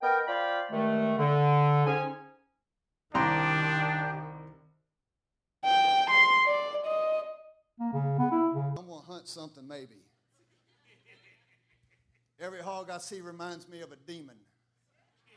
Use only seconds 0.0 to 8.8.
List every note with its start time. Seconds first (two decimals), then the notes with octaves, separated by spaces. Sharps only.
0.02 B3 A#4 D#5 G5
0.28 C4 F4 D5 F5 G5 B5
0.70 G2 D#3 G#3 A3
1.18 D3
1.86 C4 C#4 D#4 G#4 G#5
3.14 C2 D#3 D4 G4 G5 A#5 C6
5.65 G5
6.10 C6
6.46 D5
6.86 D#5
7.80 A#3
7.93 C#3
8.19 B3
8.32 E4
8.54 C#3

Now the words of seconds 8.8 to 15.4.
I'm going to hunt something maybe. Every hog I see reminds me of a demon.